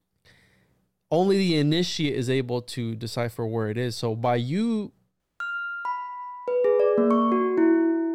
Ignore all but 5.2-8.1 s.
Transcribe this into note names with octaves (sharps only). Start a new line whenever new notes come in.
F6
B5
B4
G#4
D5
A#3
C#6
F#4
E4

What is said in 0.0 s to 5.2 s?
only the initiate is able to decipher where it is. So by you